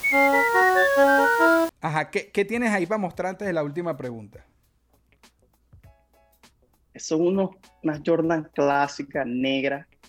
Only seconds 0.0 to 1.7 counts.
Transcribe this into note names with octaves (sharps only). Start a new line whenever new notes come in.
C#7
C#4 C7
A#4 B6
F#4 A#6
C#5 A6
G#6
C#4
G6
A#4
F#6
E4 F6